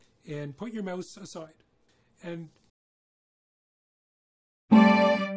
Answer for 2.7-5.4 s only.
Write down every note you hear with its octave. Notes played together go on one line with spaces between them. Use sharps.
G3 A3 C4 D5 A5